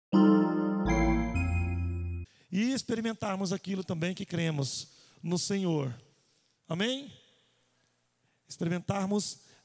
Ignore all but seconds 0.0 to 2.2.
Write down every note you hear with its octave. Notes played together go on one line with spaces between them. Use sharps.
F3 G3 D#4 F4 A4
A1 A#3 E4 C#5 G5 C7
F2 D#7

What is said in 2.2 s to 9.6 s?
e experimentarmos aquilo também que cremos no Senhor. Amém? Experimentarmos